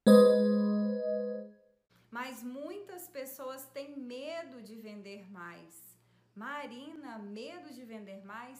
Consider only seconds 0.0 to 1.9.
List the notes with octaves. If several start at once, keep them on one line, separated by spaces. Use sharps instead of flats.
G#3 B4 C5 D#5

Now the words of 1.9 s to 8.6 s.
mas muitas pessoas têm medo de vender mais. Marina, medo de vender mais?